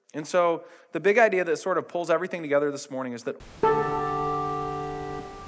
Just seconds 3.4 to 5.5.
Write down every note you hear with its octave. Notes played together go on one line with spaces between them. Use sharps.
D3 G4 A4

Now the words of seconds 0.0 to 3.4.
And so, the big idea that sort of pulls everything together this morning is that